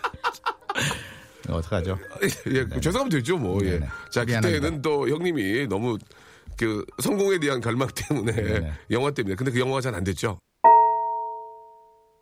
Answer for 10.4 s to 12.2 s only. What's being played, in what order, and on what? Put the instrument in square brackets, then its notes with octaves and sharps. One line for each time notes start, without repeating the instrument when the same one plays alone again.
[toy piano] A4 E5 A#5